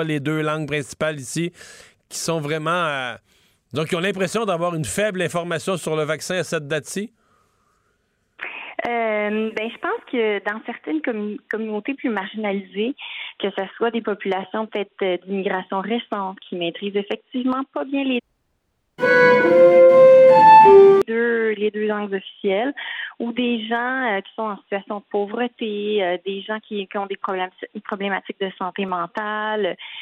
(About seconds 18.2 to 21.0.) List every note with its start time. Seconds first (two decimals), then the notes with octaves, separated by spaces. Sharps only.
19.01 B4 C#5
19.44 F4 C5
19.90 C5
20.32 A5
20.61 G4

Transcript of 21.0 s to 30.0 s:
deux les deux langues officielles, ou des gens euh, qui sont en situation de pauvreté, des gens qui, qui ont des problèmes problématiques de santé mentale,